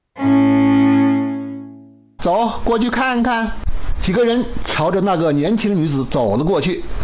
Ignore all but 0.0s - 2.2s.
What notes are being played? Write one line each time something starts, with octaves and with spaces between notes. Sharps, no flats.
A2 C#4